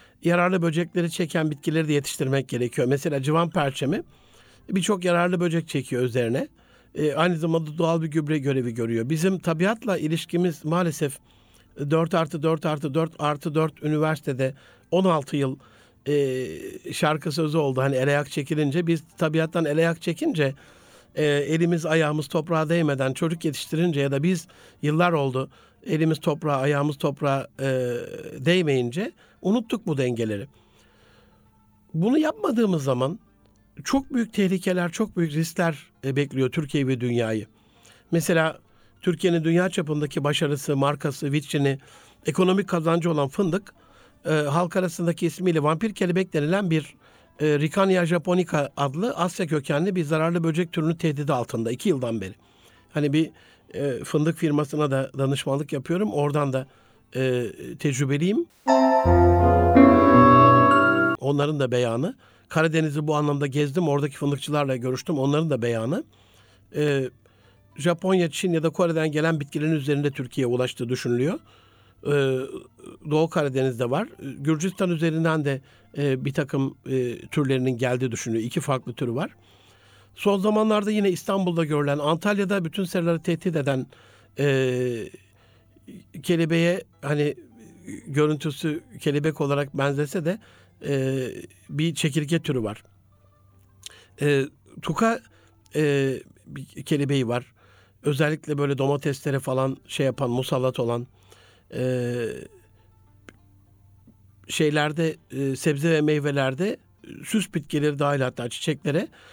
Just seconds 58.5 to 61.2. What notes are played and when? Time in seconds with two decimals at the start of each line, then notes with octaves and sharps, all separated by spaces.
58.68 C4 E5 A5 A#5
59.05 F2 F3
59.40 C#3 B3 F4
59.75 G2 B3 C#4 E4 C#5
60.15 B2
60.71 F6